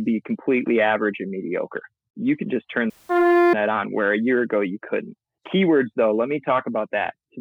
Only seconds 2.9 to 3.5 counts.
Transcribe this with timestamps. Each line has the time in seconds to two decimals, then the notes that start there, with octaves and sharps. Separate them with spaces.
3.11 F4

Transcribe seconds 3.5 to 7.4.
that on where a year ago you couldn't. Keywords though, let me talk about that. So